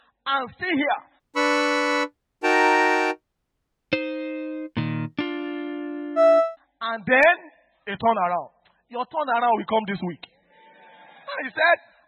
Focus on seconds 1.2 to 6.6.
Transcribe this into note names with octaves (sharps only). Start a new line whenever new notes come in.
D4 B4 B5 C#6 E6
D#4 F#4 A#4 G5 A5 A#5
D#4 C5
A#2 D#3
D4 F4
E5